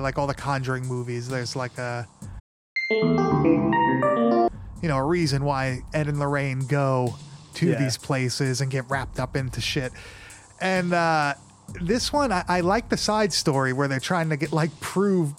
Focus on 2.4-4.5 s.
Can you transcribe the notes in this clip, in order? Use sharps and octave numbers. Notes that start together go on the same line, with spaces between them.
C7
A3
E2
G4
D2
E3
C#2
A#5
C3
D5
A#3
F4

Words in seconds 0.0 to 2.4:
Like all the Conjuring movies, there's like a